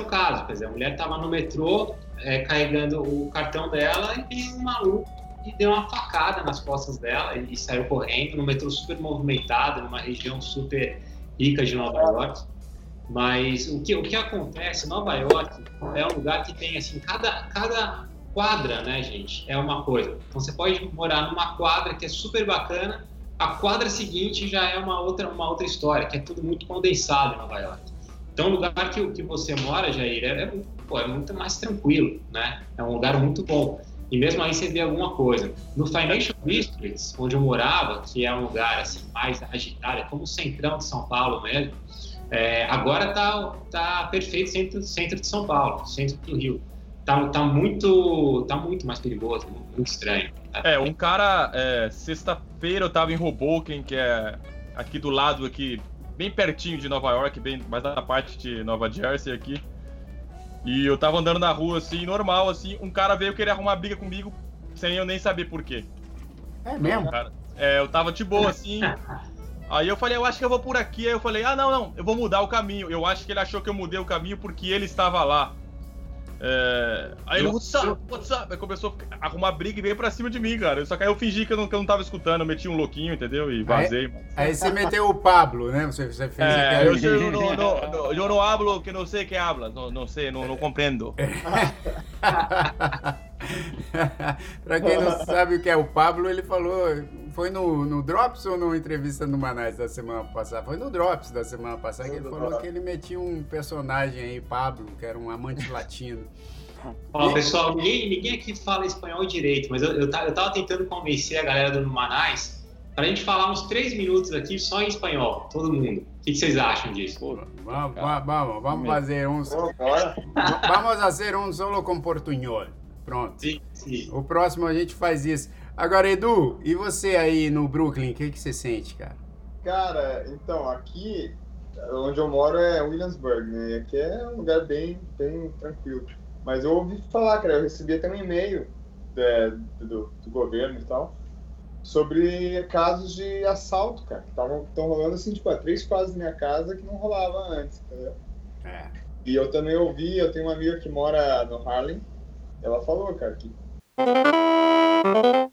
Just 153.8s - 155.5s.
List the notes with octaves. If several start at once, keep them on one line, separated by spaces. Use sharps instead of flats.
C4
B3
C4
D4
E4
G3
A3
B3
C4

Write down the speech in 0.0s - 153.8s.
é o caso, quer dizer, a mulher estava no metrô é, carregando o cartão dela e tem um maluco e deu uma facada nas costas dela e, saiu correndo no metrô super movimentado, numa região super rica de Nova York. Mas o que, o que acontece, Nova York é um lugar que tem, assim, cada, cada quadra, né, gente, é uma coisa. Então você pode morar numa quadra que é super bacana, a quadra seguinte já é uma outra, uma outra história, que é tudo muito condensado em Nova York. Então, o lugar que, que você mora, Jair, é, é, pô, é muito mais tranquilo, né? É um lugar muito bom e mesmo aí você vê alguma coisa. No Financial District, onde eu morava, que é um lugar assim mais agitado, é como o centrão de São Paulo mesmo, é, agora tá, tá perfeito centro, centro de São Paulo, centro do Rio. Tá, tá, muito, tá muito mais perigoso, muito estranho. É, um cara, é, sexta-feira eu tava em Hoboken, que é aqui do lado, aqui, bem pertinho de Nova York, bem mais da parte de Nova Jersey aqui. E eu tava andando na rua, assim, normal, assim, um cara veio querer arrumar briga comigo, sem eu nem saber por quê. É mesmo? Cara, é, eu tava de boa, assim. Aí eu falei, eu acho que eu vou por aqui. Aí eu falei, ah, não, não, eu vou mudar o caminho. Eu acho que ele achou que eu mudei o caminho porque ele estava lá. É... Aí ele, what's up, what's up? Aí começou a arrumar briga e veio pra cima de mim, cara. Só que aí eu fingi que eu não, que eu não tava escutando, eu meti um louquinho, entendeu? E vazei. Aí, aí você meteu o Pablo, né? Você, você fez é, aquele... eu, eu, não, não, não, eu não hablo que não sei que habla, não, não sei, não, não compreendo. pra quem não sabe o que é o Pablo, ele falou. Foi no, no Drops ou numa entrevista no Manais da semana passada? Foi no Drops da semana passada que ele falou que ele metia um personagem aí, Pablo, que era um amante latino. Ó, pessoal, ninguém, ninguém aqui fala espanhol direito, mas eu, eu, eu tava tentando convencer a galera do Manais para a gente falar uns três minutos aqui só em espanhol, todo mundo. O que, que vocês acham disso? Vamos, vamos, vamos fazer uns. Vamos fazer um solo com portunhol. Pronto. Sim, sim. O próximo a gente faz isso. Agora, Edu, e você aí no Brooklyn, o que, que você sente, cara? Cara, então, aqui onde eu moro é Williamsburg, né? Aqui é um lugar bem, bem tranquilo. Mas eu ouvi falar, cara, eu recebi até um e-mail é, do, do, governo e tal, sobre casos de assalto, cara, que estão rolando assim, tipo, a três quadras da minha casa que não rolava antes, entendeu? É. E eu também ouvi, eu tenho uma amiga que mora no Harlem, ela falou, cara, que